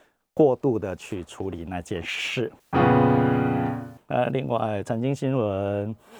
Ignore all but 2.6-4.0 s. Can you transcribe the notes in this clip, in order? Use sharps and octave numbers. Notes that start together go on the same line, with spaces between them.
F2 A#2 C#3 F3 B3 C#4